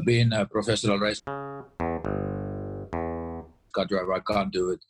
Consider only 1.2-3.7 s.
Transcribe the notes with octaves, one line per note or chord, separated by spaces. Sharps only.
C#3
E2
G1
E2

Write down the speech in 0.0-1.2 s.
being a professional race